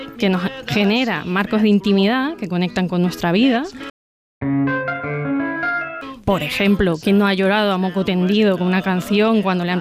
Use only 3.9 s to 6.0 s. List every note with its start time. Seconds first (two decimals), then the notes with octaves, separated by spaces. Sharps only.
4.42 C#3
4.67 C5
4.88 F5
5.04 D3
5.25 C#4
5.39 E4
5.63 F5
5.81 E5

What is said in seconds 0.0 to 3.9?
que nos genera marcos de intimidad que conectan con nuestra vida.